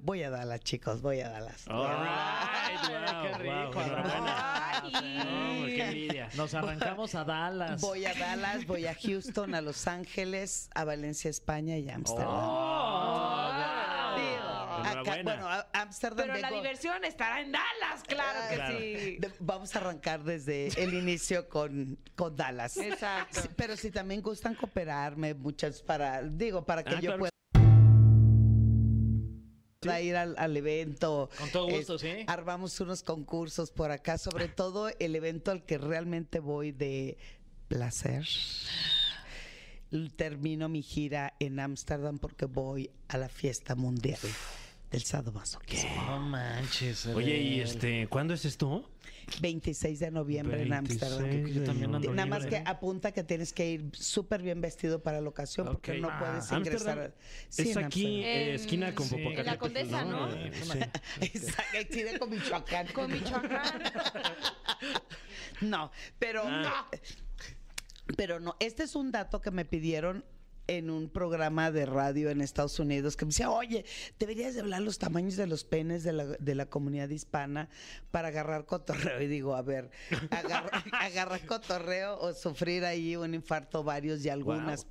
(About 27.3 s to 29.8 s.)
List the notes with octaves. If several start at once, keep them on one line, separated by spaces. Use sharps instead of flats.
C#2 A2